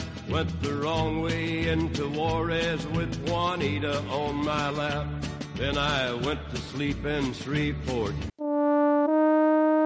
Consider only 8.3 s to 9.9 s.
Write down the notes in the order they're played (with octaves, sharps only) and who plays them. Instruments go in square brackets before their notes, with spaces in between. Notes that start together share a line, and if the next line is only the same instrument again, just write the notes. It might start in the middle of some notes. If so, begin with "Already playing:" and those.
[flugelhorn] D4
D#4